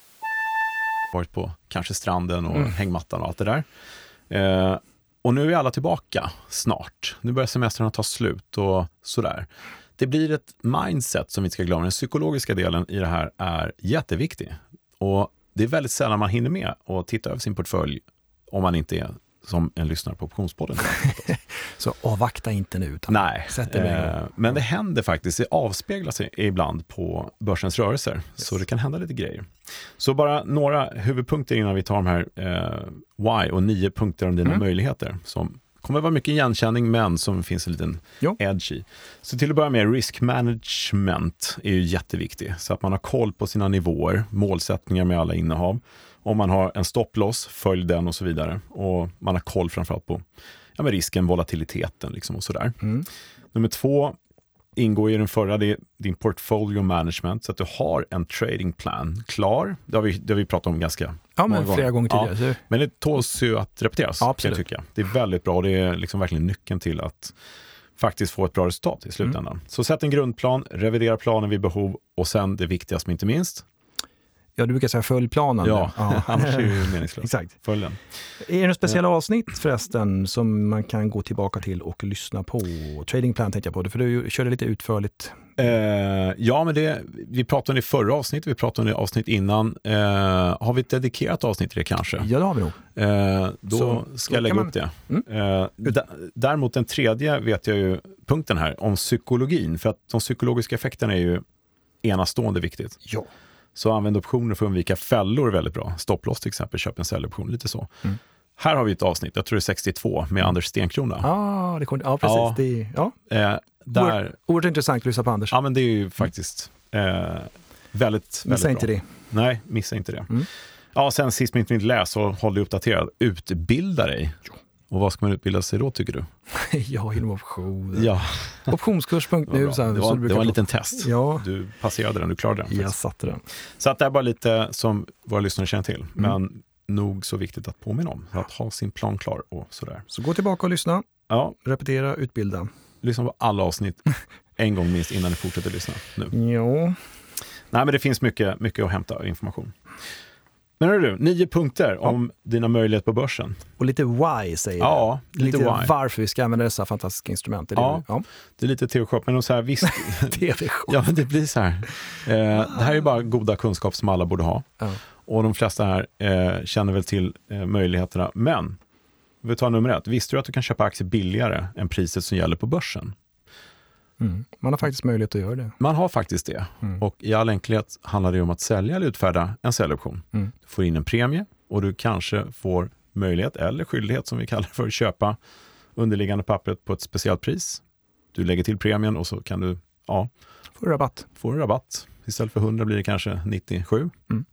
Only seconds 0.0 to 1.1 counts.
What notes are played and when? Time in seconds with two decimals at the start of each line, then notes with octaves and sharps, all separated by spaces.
0.23 A5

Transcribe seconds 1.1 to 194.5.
varit på kanske stranden och Mm. hängmattan och allt det där. Eh, och nu är alla tillbaka snart. Nu börjar semestrarna ta slut och sådär. Det blir ett mindset som vi inte ska glömma. Den psykologiska delen i det här är jätteviktig. Och det är väldigt sällan man hinner med att titta över sin portfölj om man inte är som en lyssnare på Optionspodden. Så avvakta inte nu. Utan Nej, Sätt dig eh, men det händer faktiskt. Det avspeglar sig ibland på börsens rörelser. Så det kan hända lite grejer. Så bara några huvudpunkter innan vi tar de här eh, why och nio punkter om dina Mm. möjligheter. Som kommer vara mycket igenkänning, men som finns en liten Jo. edge i. Så till att börja med, risk management är ju jätteviktig. Så att man har koll på sina nivåer, målsättningar med alla innehav. Om man har en stopploss, följ den och så vidare. Och man har koll framförallt på ja, risken, volatiliteten liksom och sådär. Mm. Nummer två ingår i den förra, det är din portfolio management, så att du har en trading plan klar. Det har vi, det har vi pratat om ganska Ja, många men flera gånger Ja, tidigare. Så- men det tåls ju att repeteras, Ja, kan absolut. jag tycka. Det är väldigt bra och det är liksom verkligen nyckeln till att faktiskt få ett bra resultat i slutändan. Mm. Så sätt en grundplan, revidera planen vid behov och sen det viktigaste men inte minst, Ja, du brukar säga följ planen. ja, annars är det ju meningslöst. Exakt. Följ den. Är det några speciella avsnitt förresten som man kan gå tillbaka till och lyssna på? Trading plan tänkte jag på, för du körde lite utförligt. Eh, ja, men det, vi pratade om det i förra avsnittet, vi pratade om det i avsnitt innan. Eh, har vi ett dedikerat avsnitt till det kanske? Ja, det har vi nog. Eh, då Så, ska jag lägga kan upp det. Mm. Eh, däremot den tredje vet jag ju, punkten här, om psykologin. För att de psykologiska effekterna är ju enastående viktigt. Ja. Så använd optioner för att undvika fällor är väldigt bra. Stopploss till exempel, köp en säljoption, lite så. Mm. Här har vi ett avsnitt, jag tror det är 62, med Anders Stenkrona. Ah, det kom, ja, precis. Ja. Det, ja. Eh, där, Oerhört, oerhört intressant att lyssna på Anders. ja men det är ju faktiskt eh, väldigt, väldigt Missa bra. inte det. Nej, missa inte det. Mm. Ja, sen sist men inte minst, läs och håll dig uppdaterad. Utbilda dig. Och vad ska man utbilda sig då tycker du? ja, inom optioner. Ja, Optionskurs.nu. det var, bra. det var, det var en liten test. Ja, Du passerade den, du klarade den. jag faktiskt. satte den. Så att det är bara lite som våra lyssnare känner till. Mm. Men nog så viktigt att påminna om. Att ha sin plan klar och sådär. Så gå tillbaka och lyssna, Ja, repetera, utbilda. lyssna på alla avsnitt en gång minst innan ni fortsätter lyssna nu. Ja, Nej, men det finns mycket, mycket att hämta information. Men hörru du, nio punkter om dina möjligheter på börsen. och lite why säger Ja, det. lite why. varför vi ska använda dessa fantastiska instrument. Är det Ja. du- ja. Det är lite TV-shop, men så här, visst, TV-show. ja, men det blir så här. Eh, det här är bara goda kunskap som alla borde ha. Ja. Och de flesta här eh, känner väl till eh, möjligheterna. Men, vi tar nummer ett. Visste du att du kan köpa aktier billigare än priset som gäller på börsen? Mm. Man har faktiskt möjlighet att göra det. Man har faktiskt det. Mm. Och i all enkelhet handlar det om att sälja eller utfärda en säljoption. Mm. Du får in en premie och du kanske får möjlighet, eller skyldighet som vi kallar det för, att köpa underliggande pappret på ett speciellt pris. Du lägger till premien och så kan du, ja. Får du rabatt. Får du rabatt. Istället för 100 blir det kanske 97 mm.